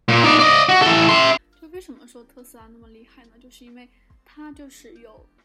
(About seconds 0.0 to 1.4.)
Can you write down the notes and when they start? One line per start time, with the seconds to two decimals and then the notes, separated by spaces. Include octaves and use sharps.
0.08 A#2
0.23 D#4 D5
0.39 D5 D#5
0.69 F#4
0.82 E3 A4
1.09 E5 C6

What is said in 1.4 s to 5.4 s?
就为什么说特斯拉那么厉害呢？就是因为他就是有，